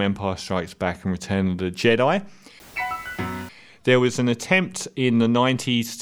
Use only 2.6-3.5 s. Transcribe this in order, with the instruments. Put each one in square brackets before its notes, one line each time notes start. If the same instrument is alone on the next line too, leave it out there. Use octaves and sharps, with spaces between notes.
[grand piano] F#5 B5 B6 C#7 E7
E6
F#6
F#2 B3